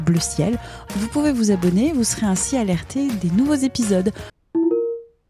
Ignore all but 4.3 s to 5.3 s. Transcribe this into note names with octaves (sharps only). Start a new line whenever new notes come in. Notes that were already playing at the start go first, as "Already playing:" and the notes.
E4
F4
A#4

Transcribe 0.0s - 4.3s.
bleu ciel. Vous pouvez vous abonner, vous serez ainsi alerté des nouveaux épisodes.